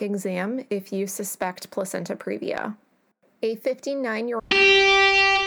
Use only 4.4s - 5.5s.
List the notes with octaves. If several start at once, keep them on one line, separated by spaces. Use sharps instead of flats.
G4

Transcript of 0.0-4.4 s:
exam if you suspect placenta previa. A 59 year